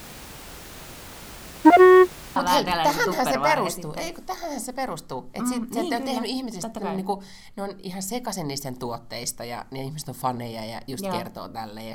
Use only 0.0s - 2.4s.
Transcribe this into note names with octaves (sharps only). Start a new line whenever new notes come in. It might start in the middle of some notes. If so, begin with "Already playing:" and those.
D#4
F5
F#4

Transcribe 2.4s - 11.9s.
mutta hei, tähänhän se perustuu. Ei, kun tähänhän se perustuu. Että Mm, mm, niin, on tehnyt ihmisistä, Totta kai. niin kuin, ne on ihan sekaisin niiden tuotteista ja ne ihmiset on faneja ja just Joo. Kertoo tälle ja